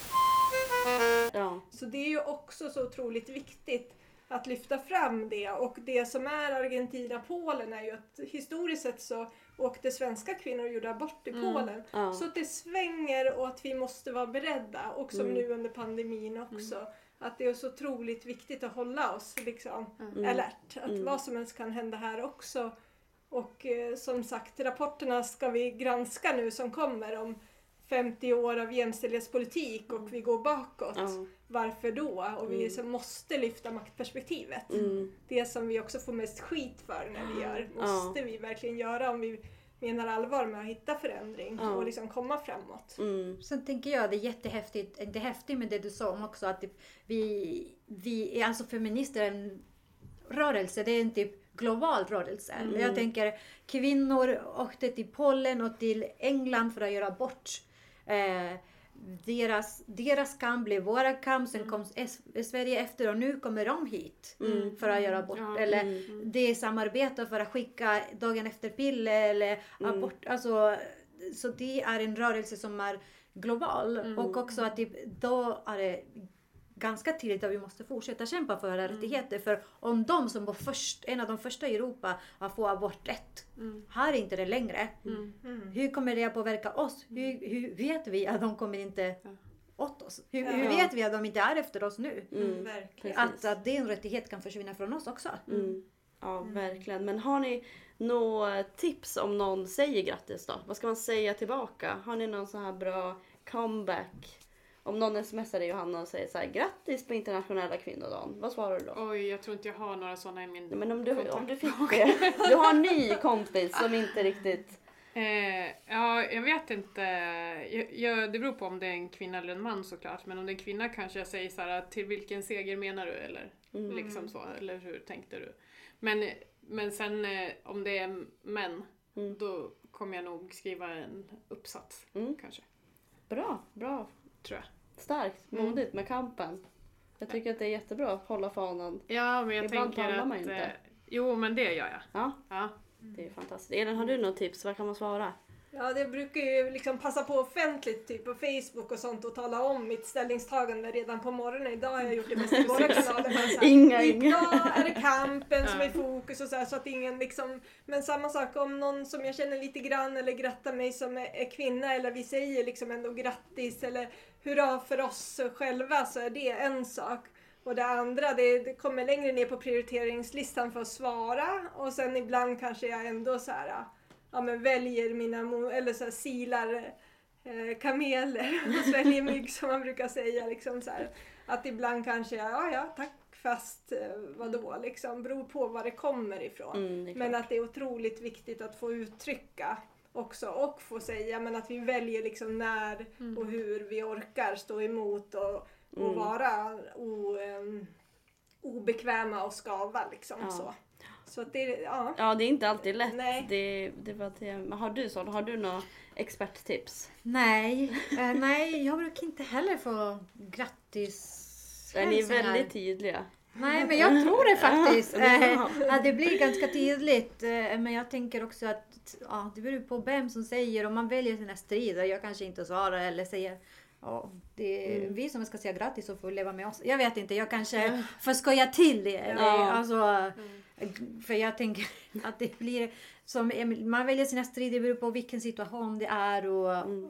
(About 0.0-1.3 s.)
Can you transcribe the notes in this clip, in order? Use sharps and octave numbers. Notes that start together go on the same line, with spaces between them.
C6
C5
B4
B3
A#3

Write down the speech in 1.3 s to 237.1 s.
ja, Så det är ju också så otroligt viktigt att lyfta fram det. Och det som är Argentina-Polen är ju att historiskt sett så åkte svenska kvinnor och gjorde abort i Mm. Polen. ja. Så att det svänger och att vi måste vara beredda. Och som Mm. nu under pandemin också. Att det är så otroligt viktigt att hålla oss liksom, Mm. alert. Att Mm. vad som helst kan hända här också. Och eh, som sagt, rapporterna ska vi granska nu som kommer om 50 år av jämställdhetspolitik och vi går bakåt. ja. Varför då? Och vi Mm. så måste lyfta maktperspektivet. Mm. Det som vi också får mest skit för när vi gör, Ja. måste vi verkligen göra om vi menar allvar med att hitta förändring Ja. och liksom komma framåt. Mm. Sen tänker jag det är jättehäftigt, det är häftigt med det du sa om också att vi, vi är alltså feminister en rörelse, det är en typ global rörelse. Mm. Jag tänker kvinnor åkte till Polen och till England för att göra abort. Eh, deras, deras kamp blev våra kamp, sen kom S- Sverige efter och nu kommer de hit Mm. för att göra abort. Ja, Eller mm. det är samarbete för att skicka dagen efter piller eller Mm. abort. Alltså, så det är en rörelse som är global Mm. och också att det, då är det ganska tydligt att vi måste fortsätta kämpa för våra rättigheter. För om de som var först, en av de första i Europa att få aborträtt Mm. har inte det längre. Mm. Mm. Hur kommer det att påverka oss? Hur, hur vet vi att de kommer inte Ja. åt oss? Hur, Ja. hur vet vi att de inte är efter oss nu? Mm. Att, att din rättighet kan försvinna från oss också. Mm. Ja, verkligen. Men har ni några tips om någon säger grattis då? Vad ska man säga tillbaka? Har ni någon sån här bra comeback? Om någon smsar dig Johanna och säger så här, grattis på internationella kvinnodagen. Vad svarar du då? Oj, jag tror inte jag har några sådana i min Nej, Men om du, kontakt. om du fick det. Du har en ny kompis som inte riktigt... Eh, ja, jag vet inte. Jag, jag, det beror på om det är en kvinna eller en man såklart. Men om det är en kvinna kanske jag säger så här, till vilken seger menar du? Eller Mm. liksom så. Eller hur tänkte du? Men, men sen eh, om det är män, Mm. då kommer jag nog skriva en uppsats. Mm. Kanske, Bra, bra. Tror jag. Starkt, Mm. modigt med kampen. Jag tycker att det är jättebra att hålla fanan. Ja, men jag Ibland tänker att... man ju inte. eh, jo, men det gör jag. Ja, Ja. det är fantastiskt. Elin, har du något tips? Vad kan man svara? Ja, det brukar ju liksom passa på offentligt typ på Facebook och sånt och tala om mitt ställningstagande redan på morgonen. Idag har jag gjort det mest i våra kanaler. här, Inga, inga. Idag är det kampen som är i fokus och så, här, så att ingen liksom... Men samma sak om någon som jag känner lite grann eller grattar mig som är, är kvinna eller vi säger liksom ändå grattis eller hurra för oss själva så är det en sak. Och det andra, det, det kommer längre ner på prioriteringslistan för att svara och sen ibland kanske jag ändå så här, ja men väljer mina, eller så här, silar eh, kameler och sväljer mygg som man brukar säga. Liksom så här. Att ibland kanske jag, ja ja tack fast eh, vadå liksom, beror på var det kommer ifrån. Mm, Men att det är otroligt viktigt att få uttrycka också och få säga men att vi väljer liksom när och hur vi orkar stå emot och, och Mm. vara o, em, obekväma och skava liksom Ja. så. Så att det, ja. Ja, det är inte alltid lätt. Nej. Det, det var. Men har du så? Har du några experttips? Nej, eh, nej, jag brukar inte heller få grattis. Är ni hälsningar. väldigt tydliga? Nej, men jag tror det faktiskt. Ja, det är Eh, att det blir ganska tydligt. eh, Men jag tänker också att ja, det beror på vem som säger. Om man väljer sina strider. Jag kanske inte svarar eller säger Ja, det är Mm. vi som ska säga grattis och få leva med oss. Jag vet inte, jag kanske får skoja till det. Eller, Ja. alltså, För jag tänker att det blir som man väljer sina strider beror på vilken situation det är och, Mm.